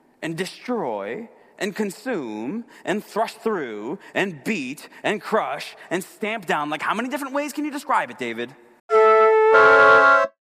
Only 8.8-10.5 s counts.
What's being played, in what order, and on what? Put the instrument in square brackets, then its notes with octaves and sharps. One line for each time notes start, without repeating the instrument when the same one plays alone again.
[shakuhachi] A4 [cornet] E5
[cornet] C#4 [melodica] C5 C#5 E5 [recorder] F6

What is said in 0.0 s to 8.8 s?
and destroy and consume and thrust through and beat and crush and stamp down. Like, how many different ways can you describe it, David?